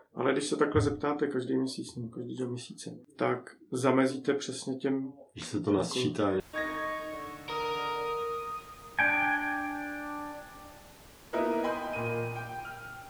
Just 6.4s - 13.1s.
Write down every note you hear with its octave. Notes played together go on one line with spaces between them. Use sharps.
D#4 D#5 C#6 G#6 A#6
D3
A#4 D#6
D4 G5 G#5
A#3 B3 D#4 E4 A#4 B4
D#5 G5 G#5 B5 C6 G6
A#2 D#7
G5
F6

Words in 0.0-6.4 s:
ale když se takhle zeptáte každý měsíc nebo každý dva měsíce, tak zamezíte přesně těm... Když se to nasčítá jako...